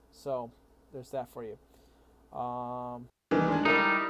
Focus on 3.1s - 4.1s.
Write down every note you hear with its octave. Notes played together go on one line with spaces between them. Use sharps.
C2 D#3 E3
G#3 D4 G#4
G3 D#4 E4 A#4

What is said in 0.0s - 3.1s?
So there's that for you. Um,